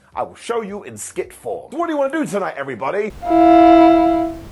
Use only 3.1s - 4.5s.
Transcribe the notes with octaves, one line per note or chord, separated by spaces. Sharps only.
E4 F5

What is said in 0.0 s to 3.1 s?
I will show you in skit form. What do you want to do tonight, everybody?